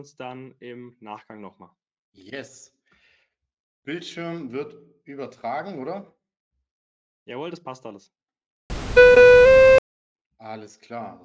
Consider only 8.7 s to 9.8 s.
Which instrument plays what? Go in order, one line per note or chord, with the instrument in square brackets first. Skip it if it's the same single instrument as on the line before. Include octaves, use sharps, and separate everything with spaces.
[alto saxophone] B4
B4
C5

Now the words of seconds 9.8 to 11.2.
Alles klar.